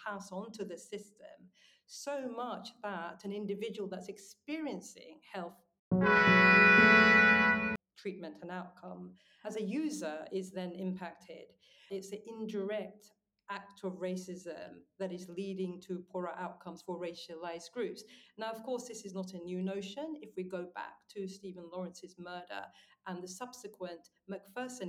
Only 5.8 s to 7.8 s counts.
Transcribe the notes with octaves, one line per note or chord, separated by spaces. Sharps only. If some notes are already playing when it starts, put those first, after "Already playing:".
F#3
G#3 C#4 F#4 B4 E5
F#3
G#3
A3